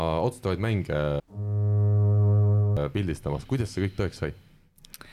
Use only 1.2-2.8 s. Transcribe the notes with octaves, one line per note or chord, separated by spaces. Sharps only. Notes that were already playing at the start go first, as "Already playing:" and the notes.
G#2